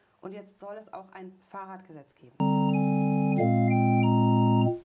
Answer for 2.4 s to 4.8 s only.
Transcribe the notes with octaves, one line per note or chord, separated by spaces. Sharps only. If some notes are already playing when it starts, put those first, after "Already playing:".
Already playing: D3 G3 C4 A#5
G#5
A#2 G#3 C4 F5
G5
A#5